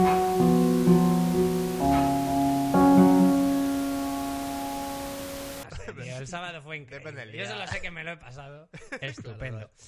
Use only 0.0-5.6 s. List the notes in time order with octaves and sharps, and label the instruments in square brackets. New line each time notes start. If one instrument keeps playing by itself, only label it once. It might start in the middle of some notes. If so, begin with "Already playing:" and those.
Already playing: [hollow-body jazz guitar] F#3 [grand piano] F#4
[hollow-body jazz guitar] F3 [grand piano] B3
[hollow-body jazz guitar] F3 [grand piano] F#3
[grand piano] F#3
C#3
C#3
[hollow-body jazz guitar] F#3 [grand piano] C#4
[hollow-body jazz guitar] F#3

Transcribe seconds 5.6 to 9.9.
no sé, tío, el sábado fue increíble. Depende del Yo solo sé que me lo he pasado. Estupendo.